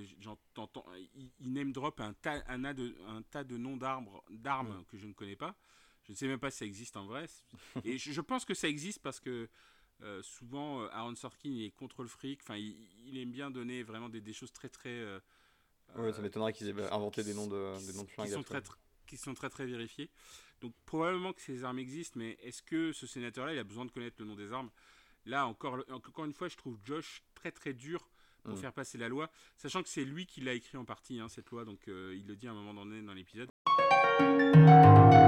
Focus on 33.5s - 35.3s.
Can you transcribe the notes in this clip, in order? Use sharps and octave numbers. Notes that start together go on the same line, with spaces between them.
C#6
C#5
G5
A#4
C#4
A6
D#3
F#5
G#2
A#2
F#5